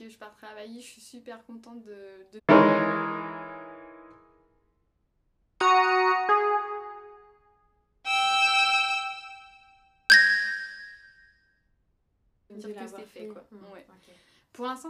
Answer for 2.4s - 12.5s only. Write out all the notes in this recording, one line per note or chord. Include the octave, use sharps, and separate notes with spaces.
E3 G#3 D#4 A#4 C#5
F#4 A#5 D#6 C#7
G#4
G5 E6
G6 G#6 A#6